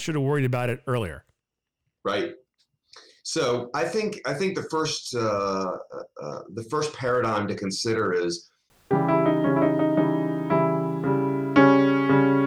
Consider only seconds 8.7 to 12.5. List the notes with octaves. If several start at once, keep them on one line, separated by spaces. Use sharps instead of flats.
C#3 E3 G3 G4
E4
D#4
C#3 E3 G3 C#4
E4
D#4
D#4
C#3 E3 G3 D#4
C#3 E3 G3 E4
C#3 G3
C#3 G3 C#4
C#3 G3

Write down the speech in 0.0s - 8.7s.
should have worried about it earlier. Right. So i think i think the first uh, uh, the first paradigm to consider is